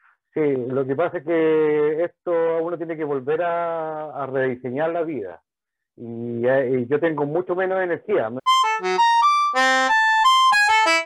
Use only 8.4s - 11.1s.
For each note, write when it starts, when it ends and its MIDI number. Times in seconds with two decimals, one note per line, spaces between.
8.47 8.62 84
8.63 8.76 69
8.82 8.96 54
8.98 9.20 82
9.22 9.49 86
9.55 9.86 60
9.89 10.21 81
10.24 10.48 84
10.52 10.65 80
10.68 10.85 69
10.86 10.97 64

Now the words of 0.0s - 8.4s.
Sí, lo que pasa es que esto uno tiene que volver a, rediseñar la vida. Eh, y, yo tengo mucho menos energía.